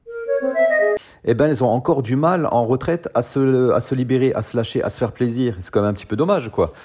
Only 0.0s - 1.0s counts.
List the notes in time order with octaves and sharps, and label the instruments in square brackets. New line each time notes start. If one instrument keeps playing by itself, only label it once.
[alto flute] A#4
C#5
C4
E5
D#5
G#4